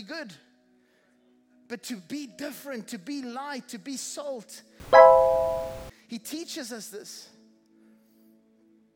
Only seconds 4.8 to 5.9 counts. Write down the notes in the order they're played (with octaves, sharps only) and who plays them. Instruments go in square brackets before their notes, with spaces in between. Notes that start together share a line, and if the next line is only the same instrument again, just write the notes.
[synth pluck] C5 E5 G#5 B5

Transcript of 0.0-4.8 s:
good. But to be different, to be light, to be salt,